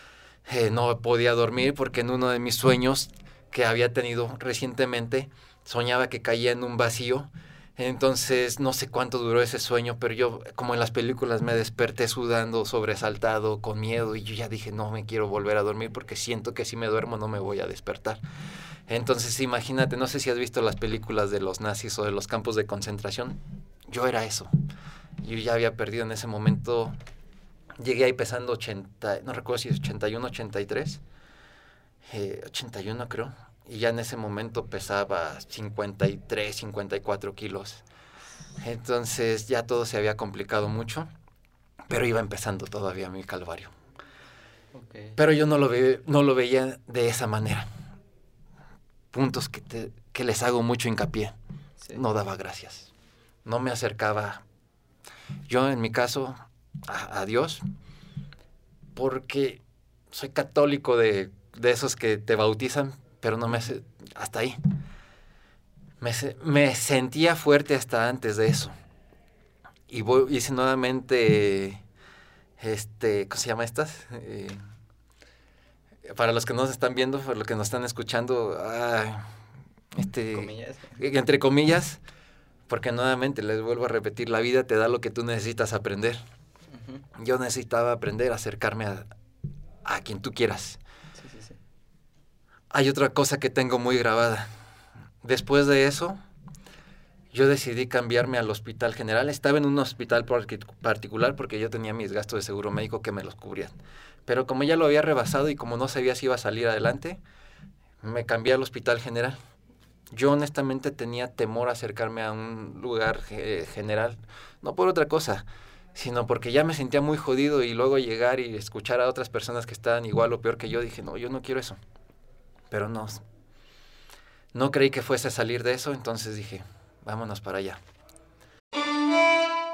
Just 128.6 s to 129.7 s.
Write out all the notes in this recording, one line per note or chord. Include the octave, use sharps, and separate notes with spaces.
D4
E4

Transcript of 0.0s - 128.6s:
Eh, no podía dormir porque en uno de mis sueños que había tenido recientemente, soñaba que caía en un vacío. Entonces, no sé cuánto duró ese sueño, pero yo, como en las películas, me desperté sudando, sobresaltado, con miedo, y yo ya dije, no me quiero volver a dormir porque siento que si me duermo no me voy a despertar. Entonces, imagínate, no sé si has visto las películas de los nazis o de los campos de concentración. Yo era eso. Yo ya había perdido en ese momento. Llegué ahí pesando 80, no recuerdo si es 81, 83. 81 creo y ya en ese momento pesaba 53, 54 kilos. Entonces ya todo se había complicado mucho, pero iba empezando todavía mi calvario. Pero yo no lo, ve, no lo veía de esa manera. Puntos que, que les hago mucho hincapié. No daba gracias. No me acercaba. Yo en mi caso a, a Dios, porque soy católico de, de esos que te bautizan, pero no me hace, hasta ahí. Me, me, sentía fuerte hasta antes de eso. Y voy, hice nuevamente, este, ¿cómo se llama estas? Eh, para los que no nos están viendo, para los que nos están escuchando, este, comillas. entre comillas, porque nuevamente les vuelvo a repetir, la vida te da lo que tú necesitas aprender. Yo necesitaba aprender a acercarme a, a quien tú quieras hay otra cosa que tengo muy grabada. Después de eso, yo decidí cambiarme al hospital general. Estaba en un hospital particular porque yo tenía mis gastos de seguro médico que me los cubrían. Pero como ya lo había rebasado y como no sabía si iba a salir adelante, me cambié al hospital general. Yo honestamente tenía temor a acercarme a un lugar general, no por otra cosa, sino porque ya me sentía muy jodido y luego llegar y escuchar a otras personas que estaban igual o peor que yo, dije, no, yo no quiero eso pero no, no creí que fuese a salir de eso, entonces dije, vámonos para allá.